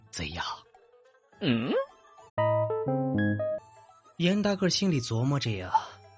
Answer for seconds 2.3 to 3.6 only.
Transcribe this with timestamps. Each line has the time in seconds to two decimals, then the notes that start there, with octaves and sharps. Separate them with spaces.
2.38 A2 D#5 A#5 B5
2.70 A4
2.86 C#3 C4
3.14 G#2 G#6
3.40 D#5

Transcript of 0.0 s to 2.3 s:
怎样？嗯，